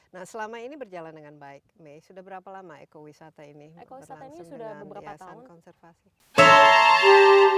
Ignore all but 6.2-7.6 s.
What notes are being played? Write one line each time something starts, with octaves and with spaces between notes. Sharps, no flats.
C#5 E5 A5 A#5 C6
G4